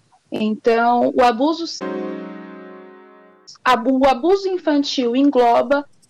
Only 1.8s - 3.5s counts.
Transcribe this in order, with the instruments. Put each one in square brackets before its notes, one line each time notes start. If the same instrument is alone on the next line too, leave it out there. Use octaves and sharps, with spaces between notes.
[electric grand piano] F#3 G#3 C#4 D#4 F#4 C5